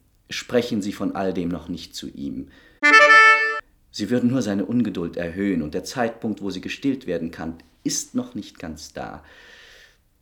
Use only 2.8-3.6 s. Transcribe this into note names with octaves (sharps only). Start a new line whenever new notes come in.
D4
A4
D5
A4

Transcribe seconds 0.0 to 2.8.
sprechen Sie von all dem noch nicht zu ihm.